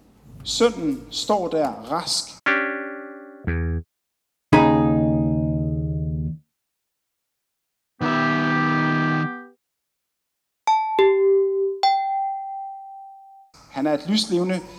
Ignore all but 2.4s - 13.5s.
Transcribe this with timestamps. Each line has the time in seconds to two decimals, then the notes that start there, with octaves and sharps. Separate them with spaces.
2.46 C#4 D4 G4
3.47 E2
4.53 D#2 C#3 D#4 G#4 B5
8.02 D#3 B3 G4 E5
10.67 A5
10.99 G4
11.83 G5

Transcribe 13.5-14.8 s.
Han er et lyslevende